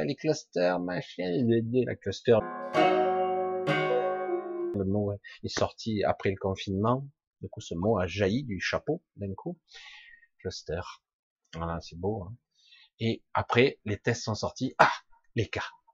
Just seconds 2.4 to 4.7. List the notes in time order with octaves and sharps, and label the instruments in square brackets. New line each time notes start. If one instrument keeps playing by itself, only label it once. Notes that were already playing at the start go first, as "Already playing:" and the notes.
Already playing: [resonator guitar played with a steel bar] F3 G#3 B3
[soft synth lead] C#5
[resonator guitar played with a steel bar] G#2 F#3 A#3 D#4 F#4 [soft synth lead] D#5
[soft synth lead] C#5
D#5
C#5
C#5
[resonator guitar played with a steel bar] D#3 G#3 D#4 F#4 [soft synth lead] C#5
[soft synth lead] B4
C#5
F4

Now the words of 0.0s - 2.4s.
les clusters, machin, la cluster,